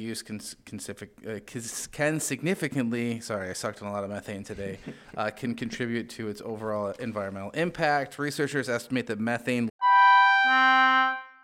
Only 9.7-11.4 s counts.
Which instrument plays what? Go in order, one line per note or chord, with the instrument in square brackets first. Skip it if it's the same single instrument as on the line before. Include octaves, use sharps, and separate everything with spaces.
[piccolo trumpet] G5 [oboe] B5
[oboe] C4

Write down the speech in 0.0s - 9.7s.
use, can, can, uh, can significantly, sorry, I sucked on a lot of methane today, uh, can contribute to its overall environmental impact. Researchers estimate that methane